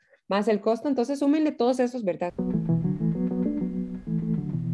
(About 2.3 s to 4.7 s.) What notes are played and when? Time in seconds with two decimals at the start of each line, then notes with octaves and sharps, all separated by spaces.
2.39 F#3 B3
2.54 E3 A3
2.69 B2 E3
2.84 D3 F#3
3.00 E3 A3
3.15 F#3 B3
3.31 F#3 B3
3.45 A3 D4
3.61 F#3 B3
4.07 E3 A3
4.22 E3 A3
4.38 D3 F#3
4.53 B2 E3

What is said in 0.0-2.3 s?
Más el costo, entonces súmenle todos esos, ¿verdad?